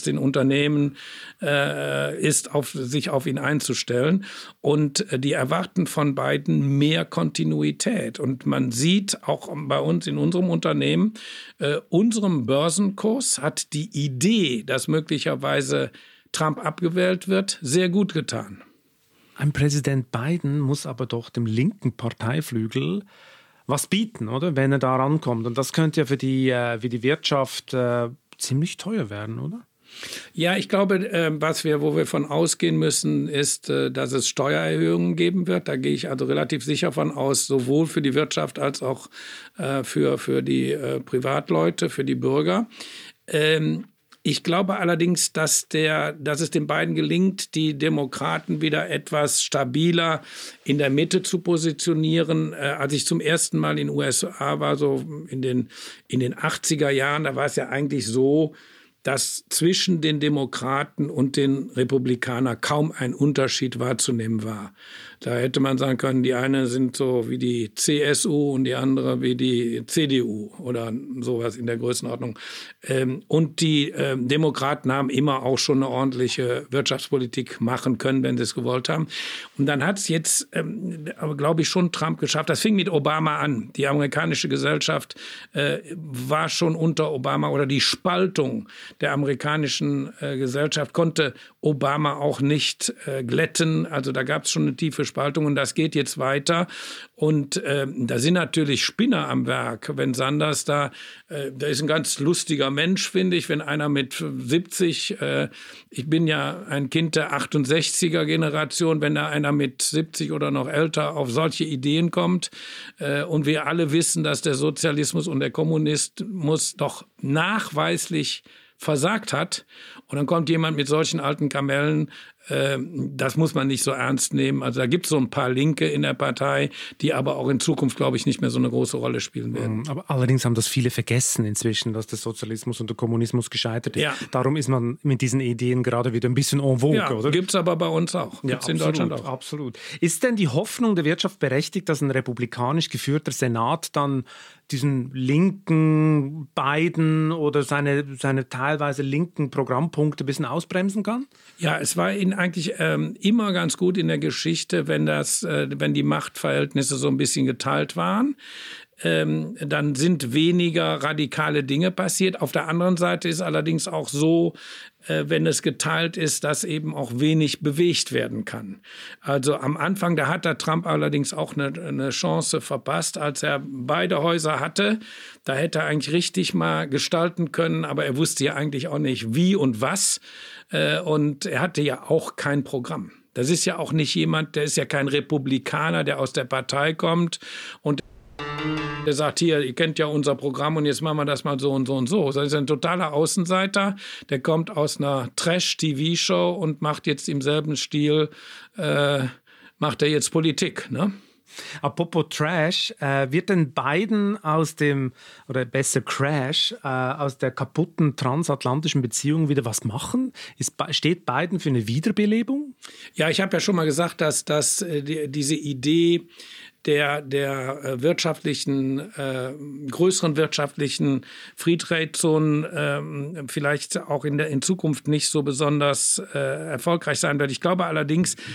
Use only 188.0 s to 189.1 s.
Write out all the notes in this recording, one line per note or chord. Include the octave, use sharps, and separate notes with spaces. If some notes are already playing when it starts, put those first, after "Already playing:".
D3
D#3
D3